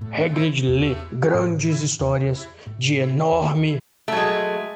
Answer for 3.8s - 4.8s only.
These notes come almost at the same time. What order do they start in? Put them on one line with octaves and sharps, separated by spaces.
A3 F#3 G#3